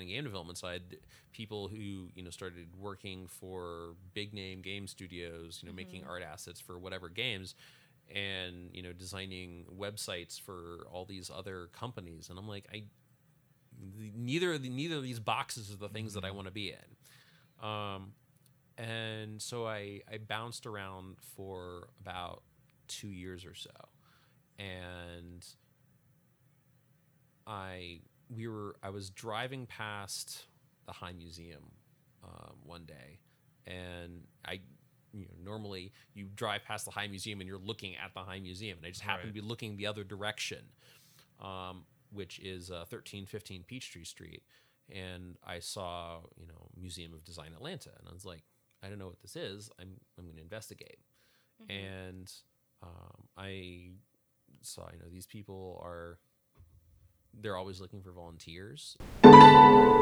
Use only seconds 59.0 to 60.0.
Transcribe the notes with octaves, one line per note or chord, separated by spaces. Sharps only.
D3 G#3 B3 A5
B5
A5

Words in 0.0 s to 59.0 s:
and game development side people who you know started working for big name game studios you know making art assets for whatever games and you know designing websites for all these other companies. And i'm like i neither of the, neither of these boxes are the things that I want to be in. Um, and so I I bounced around for about two years or so, and I we were I was driving past the High Museum um, one day, and I. You know, normally you drive past the High Museum and you're looking at the High Museum, and I just happened to be looking the other direction um, which is uh, 1315 Peachtree Street. And I saw, you know, Museum of Design Atlanta. And I was like, I don't know what this is. I'm, I'm going to investigate. And um, I saw, you know, these people are, they're always looking for volunteers.